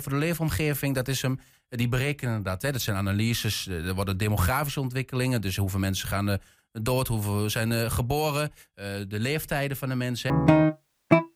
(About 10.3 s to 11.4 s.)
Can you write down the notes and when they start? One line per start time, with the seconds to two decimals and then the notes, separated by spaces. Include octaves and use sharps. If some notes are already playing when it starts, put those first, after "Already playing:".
Already playing: D#2 C#3 E3
10.48 D#3 D#4
11.12 E3 E4